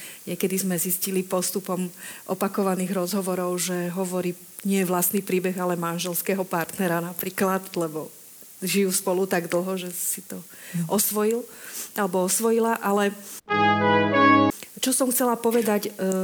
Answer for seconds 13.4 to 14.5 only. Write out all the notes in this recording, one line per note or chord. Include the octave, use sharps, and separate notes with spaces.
G#2 E3 G#3 G#4
B4
G#2 G#3 C#4 C#5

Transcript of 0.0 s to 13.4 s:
niekedy sme zistili postupom opakovaných rozhovorov, že hovorí nie vlastný príbeh, ale manželského partnera napríklad, lebo žijú spolu tak dlho, že si to osvojil alebo osvojila. Ale